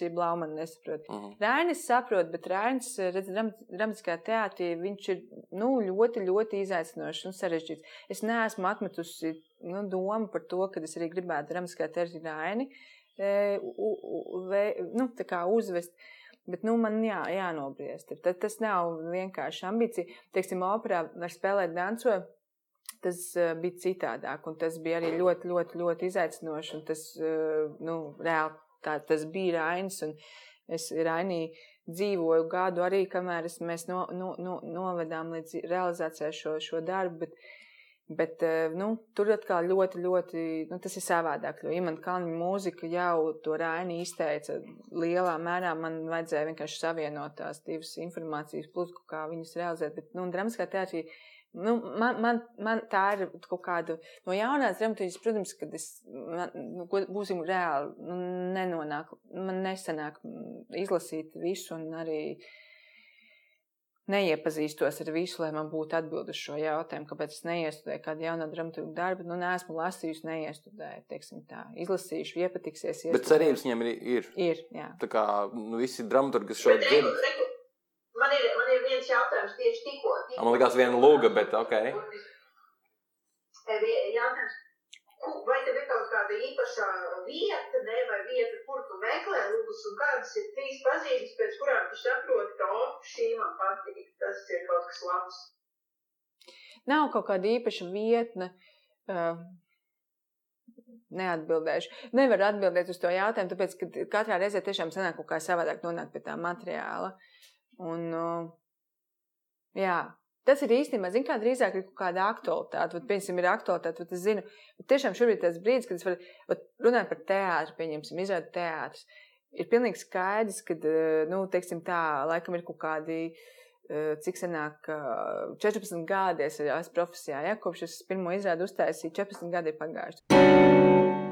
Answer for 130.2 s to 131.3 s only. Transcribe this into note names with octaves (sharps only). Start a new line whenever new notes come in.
D3 G3 B3 C#4 D4 F#4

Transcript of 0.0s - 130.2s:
arī Blaumanu nesaprotu. Mhm. Rainis saprot, bet Rainis, redz, dram- dramatiskā teātrī, viņš ir, nu, ļoti, ļoti izaicinošs un sarežģīts. Es neesmu atmetusi, nu, domu par to, ka es arī gribētu dramatiskā teātrī Raini, e, u, u, vē, nu, uzvest. Bet, nu, man jā, jānobriest. Tad tas nav vienkārši ambīcija. Teiksim, operā var spēlēt danco. Tas uh, bija citādāk, un tas bija arī ļoti, ļoti, ļoti izaicinoši. Tas, uh, nu, reāli tā, tas bija Rainis. Es Rainī dzīvoju gadu arī, kamēr es, mēs no, no, no, novedām līdz realizācijai šo, šo darbu. Bet, Bet eh, nu, tur atkal ļoti, ļoti nu, tas ir savādāk. Jo Imants Kalniņa mūzika jau to Raini izteica lielā mērā. Man vajadzēja vienkārši savienot tās divas informācijas, plus kā viņas realizēt. Bet, nu, dramatiskā teātrī, nu, man, man, man tā ir kaut kāda no jaunās dramaturgijas, protams, kad es, man, nu, būsim reāli, nu, nenonāk, man nesanāk izlasīt visu un arī neiepazīstos ar visu, lai man būtu atbildi uz šo jautājumu, kāpēc es neiestudēju kādu jaunu dramaturgu darbu. Nu, neesmu lasījusi, neiestudēju, teiksim tā. Izlasīšu, iepatiksies. Bet cerības viņam ir. ir. Ir, jā. Tā kā nu, visi dramaturgi, kas šo dzird, man, ir, man ir viens jautājums tieši tikko. tikko. man likās viena lūga, bet ok. E, vie- Jautājums. Ku- vai tev ir kaut kāda īpašā vieta, ne, vai vieta, kur tu meklē lūgus, un kādas ir trīs pazīmes, pēc kurām tu saproti, ka, o, šī man patīk, tas ir kaut kas labs. Nav kaut kāda īpaša vietne. Uh, neatbildēšu. Nevaru atbildēt uz to jautājumu, tāpēc, ka katrā reizē tiešām sanāk kaut kā savādāk nonākt pie tā materiāla. Un, uh, jā, tas ir īstenībā, zinu, kā drīzāk ir kaut kāda aktualitāte. Vat, piemēram, ir aktualitāte, tad es zinu, ka tiešām šobrīd ir tas brīdis, kad es varu runāt par teātru, pieņemsim, izrādīt teātrus. Ir pilnīgi skaidrs, ka, nu, teiksim tā, laikam ir kaut kādi cik senāk, 14 gadi es esmu profesijā, ja, kopš es pirmo izrādu uztaisīju, 14 gadi ir pagājuši.